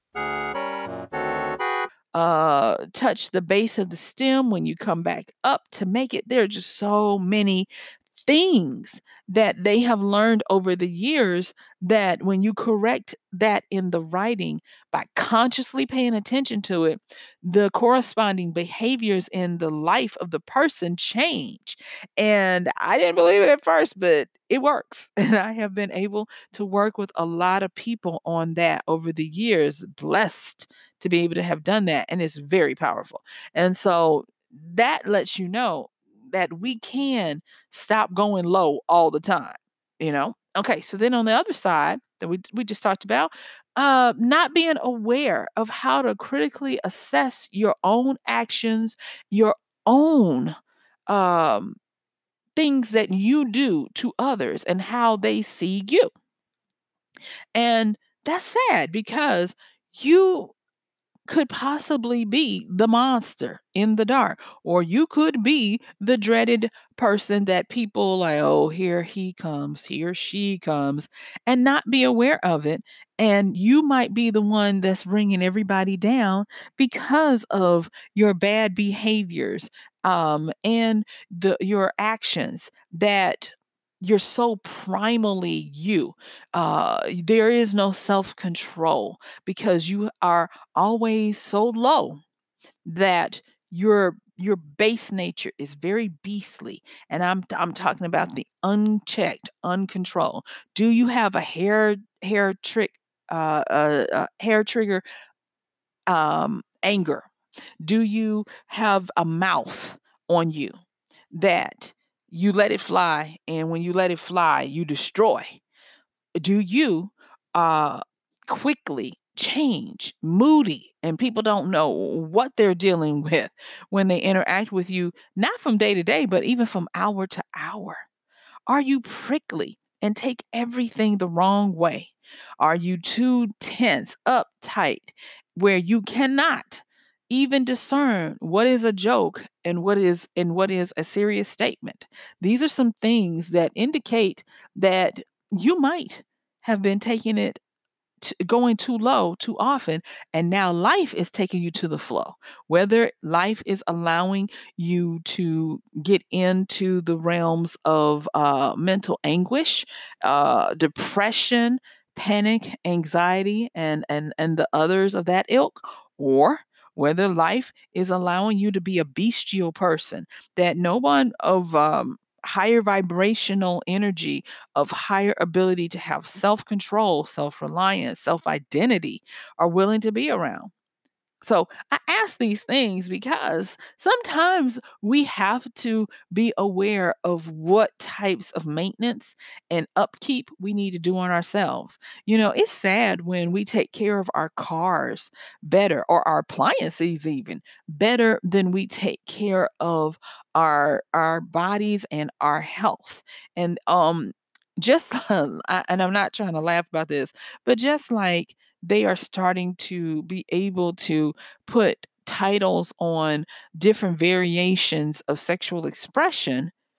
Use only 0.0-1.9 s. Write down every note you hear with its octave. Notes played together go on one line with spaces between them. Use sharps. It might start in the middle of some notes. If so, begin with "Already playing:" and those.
D2 G#4 F#5 F6
G3 C#4 A#4 C#5 B5
F#2 A#2
D2 D#3 C4 F#4 A4 C#5
F#4 G#4 B4 G5 B5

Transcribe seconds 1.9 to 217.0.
uh, touch the base of the stem when you come back up to make it? There are just so many things that they have learned over the years that when you correct that in the writing by consciously paying attention to it, the corresponding behaviors in the life of the person change. And I didn't believe it at first, but it works. And I have been able to work with a lot of people on that over the years, blessed to be able to have done that. And it's very powerful. And so that lets you know that we can stop going low all the time, you know? Okay, so then on the other side that we we just talked about, uh, not being aware of how to critically assess your own actions, your own um, things that you do to others, and how they see you. And that's sad because you could possibly be the monster in the dark, or you could be the dreaded person that people like, oh, here he comes, here she comes, and not be aware of it. And you might be the one that's bringing everybody down because of your bad behaviors um, and the your actions that you're so primally you. Uh, there is no self control because you are always so low that your your base nature is very beastly and i'm i'm talking about the unchecked uncontrolled do you have a hair hair trick uh, uh, uh hair trigger um anger do you have a mouth on you that you let it fly and when you let it fly you destroy. Do you uh quickly change moody and people don't know what they're dealing with when they interact with you not from day to day but even from hour to hour? Are you prickly and take everything the wrong way? Are you too tense uptight where you cannot even discern what is a joke and what is and what is a serious statement. These are some things that indicate that you might have been taking it t- going too low too often and now life is taking you to the flow whether life is allowing you to get into the realms of uh, mental anguish uh, depression panic anxiety and and and the others of that ilk or whether life is allowing you to be a bestial person that no one of um, higher vibrational energy, of higher ability to have self control, self reliance, self identity are willing to be around. So I ask these things because sometimes we have to be aware of what types of maintenance and upkeep we need to do on ourselves. You know, it's sad when we take care of our cars better or our appliances even better than we take care of our our bodies and our health. And um just and I'm not trying to laugh about this, but just like they are starting to be able to put titles on different variations of sexual expression,